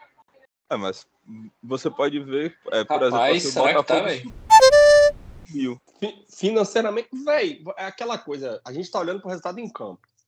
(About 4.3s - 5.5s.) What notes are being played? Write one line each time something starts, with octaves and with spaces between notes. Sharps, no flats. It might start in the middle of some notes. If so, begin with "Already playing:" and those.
A5
C5
D5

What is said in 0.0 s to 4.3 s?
É, mas você pode ver, é, por Rapaz, exemplo, assim, o tá, Botafogo velho?